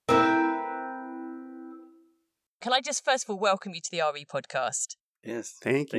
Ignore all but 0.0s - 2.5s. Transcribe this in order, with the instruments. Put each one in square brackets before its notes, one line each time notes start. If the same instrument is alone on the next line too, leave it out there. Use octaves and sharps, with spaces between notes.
[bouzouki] C4 B4 [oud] E4 A#4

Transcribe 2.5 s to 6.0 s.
Can I just first of all welcome you to the RE podcast? Yes. Thank you.